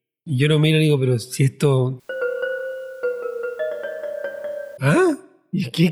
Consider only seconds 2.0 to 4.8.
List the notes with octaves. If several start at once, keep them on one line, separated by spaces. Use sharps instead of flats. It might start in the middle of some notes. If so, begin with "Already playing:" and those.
C5
B4
C5
B4
A#4
B4
D#5
D5
C#5
D5
C#5
D5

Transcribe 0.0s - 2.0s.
Y yo lo miro y digo, pero si esto...